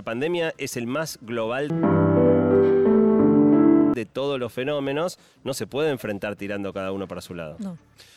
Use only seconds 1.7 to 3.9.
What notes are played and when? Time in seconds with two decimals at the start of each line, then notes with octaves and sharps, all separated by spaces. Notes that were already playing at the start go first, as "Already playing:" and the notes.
Already playing: E3 E4
1.83 G2
2.17 B3
2.51 G4
2.85 A3
3.19 D3
3.53 E4